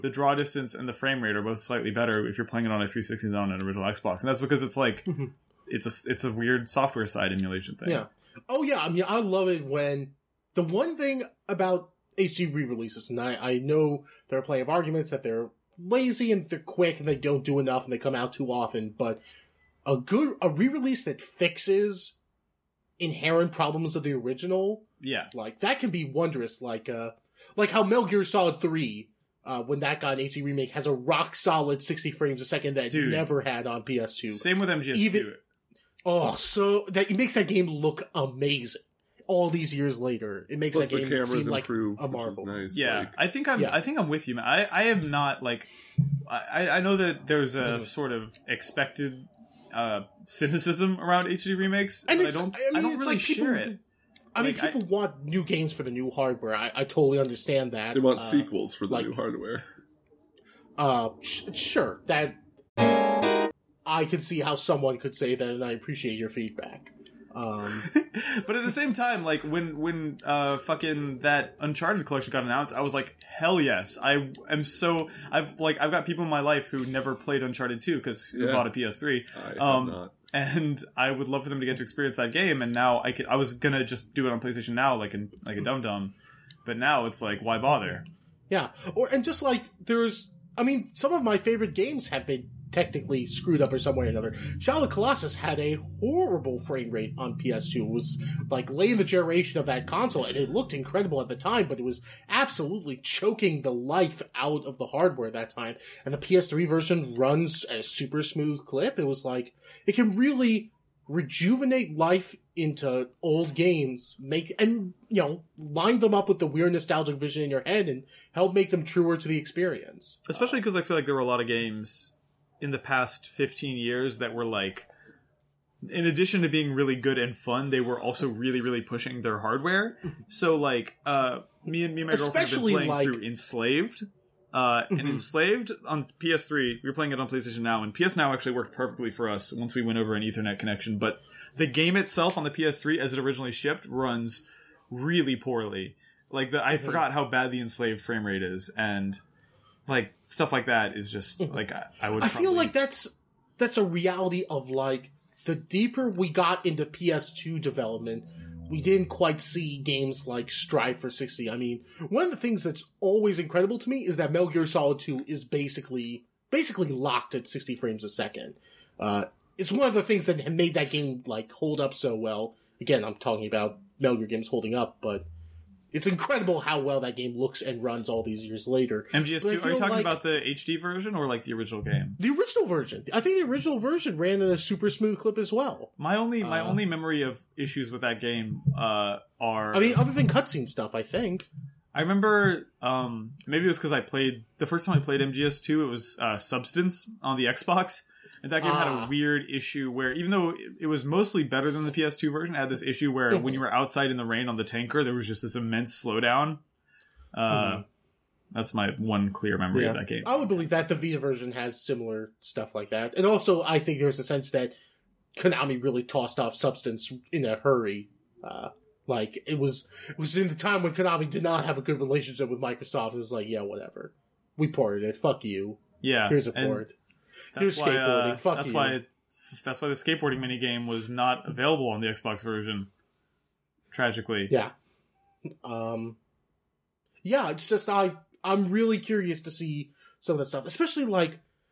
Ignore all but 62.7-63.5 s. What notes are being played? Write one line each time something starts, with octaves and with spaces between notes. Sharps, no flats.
G3 G#3 A#3 C#4 A4 E5
G#3 D#4 E4 F#4 G4 A#4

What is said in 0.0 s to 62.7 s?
the draw distance and the frame rate are both slightly better if you're playing it on a 360 than on an original Xbox, and that's because it's like Mhm. it's a it's a weird software side emulation thing. Yeah. Oh yeah. I mean, I love it when the one thing about HD re-releases, and I, I know there are plenty of arguments that they're lazy and they're quick and they don't do enough and they come out too often, but a good, a re-release that fixes inherent problems of the original, yeah, like that can be wondrous. Like, uh, like how Metal Gear Solid 3, uh, when that got an HD remake has a rock solid 60 frames a second that it Dude. never had on PS2. Same with MGS2. Even- Oh, so that it makes that game look amazing. All these years later, it makes Plus that the game cameras seem like improved, a marvel. nice. yeah, Like, I think I'm. Yeah. I think I'm with you, man. I, I am not like. I, I know that there's a Mhm. sort of expected uh, cynicism around HD remakes, And but I don't. I mean, I, don't really like people- share it. I mean, Like, I- people want new games for the new hardware. I, I totally understand that. they want Uh, sequels for the like- new hardware. Uh, sh- sure, that